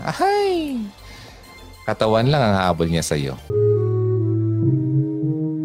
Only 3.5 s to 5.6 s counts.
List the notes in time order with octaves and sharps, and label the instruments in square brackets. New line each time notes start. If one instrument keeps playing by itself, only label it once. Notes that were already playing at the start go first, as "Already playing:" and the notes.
Already playing: [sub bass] A2 [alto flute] G#4
[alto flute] F#4
E4
[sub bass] C3 [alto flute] D#4
[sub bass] C#3
D#3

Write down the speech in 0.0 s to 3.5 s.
Ahay! Katawan lang ang habol niya sa iyo.